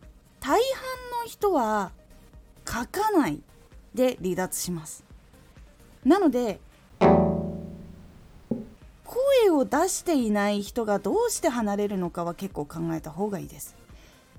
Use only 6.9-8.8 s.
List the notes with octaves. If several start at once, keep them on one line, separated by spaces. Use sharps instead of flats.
E2 F#3 G3 A3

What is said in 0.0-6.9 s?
大半の人は書かないで離脱します。なので